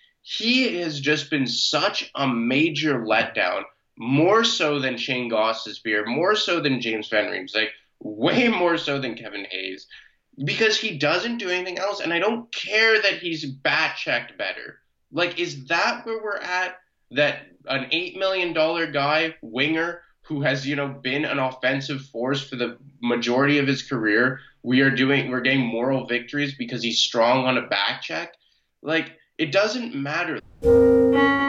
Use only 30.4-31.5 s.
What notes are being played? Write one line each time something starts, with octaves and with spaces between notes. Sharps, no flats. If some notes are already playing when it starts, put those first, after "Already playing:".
D#2 G#2 C4 A#4
C#4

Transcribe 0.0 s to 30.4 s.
he has just been such a major letdown, more so than Shayne Gostisbehere, more so than James Van Riemsdyk, like way more so than Kevin Hayes, because he doesn't do anything else. And I don't care that he's bat checked better. Like, is that where we're at? That an eight million dollar guy, winger, who has you know been an offensive force for the majority of his career, we are doing we're getting moral victories because he's strong on a back check. Like, it doesn't matter.